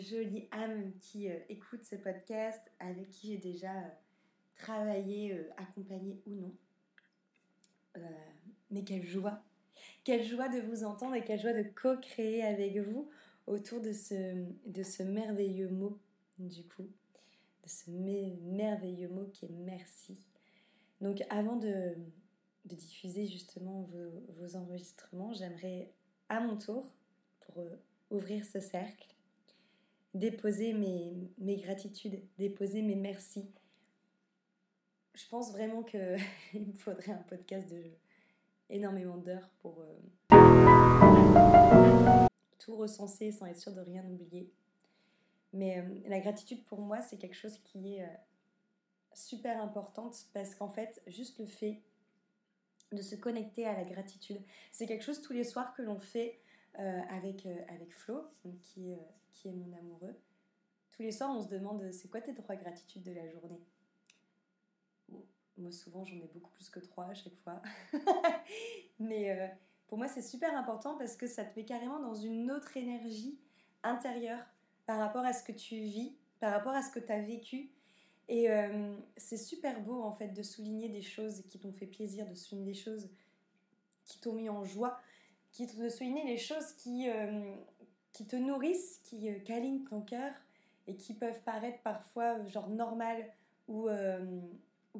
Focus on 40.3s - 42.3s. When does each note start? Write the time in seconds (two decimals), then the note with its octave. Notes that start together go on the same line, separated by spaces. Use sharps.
40.32 E2 B2 G#3 A#5
40.67 B5
41.01 G2 D#3 F#3 A3 B5
41.36 F5
41.54 F5
41.71 B2 F#3 A#3 E5
42.06 F#5